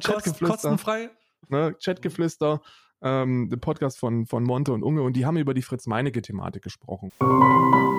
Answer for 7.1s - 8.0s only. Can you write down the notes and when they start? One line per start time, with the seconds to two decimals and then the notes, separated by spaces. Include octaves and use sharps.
7.21 C3 C#6
7.30 C6
7.38 C3 B5
7.51 C6
7.56 E3
7.73 G3 B5